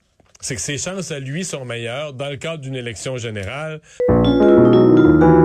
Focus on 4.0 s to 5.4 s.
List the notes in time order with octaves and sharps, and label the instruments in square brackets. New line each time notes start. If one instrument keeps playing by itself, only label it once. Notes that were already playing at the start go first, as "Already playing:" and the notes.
Already playing: [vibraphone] B4
[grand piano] A#1
[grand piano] C#4 [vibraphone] F4
[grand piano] G#3 [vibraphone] F4
[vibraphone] E4
[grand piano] B2
[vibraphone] D#4
[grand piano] F#3 [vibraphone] E4
[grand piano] D#3
[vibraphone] F4
[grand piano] D#2
[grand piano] E3 [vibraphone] F#4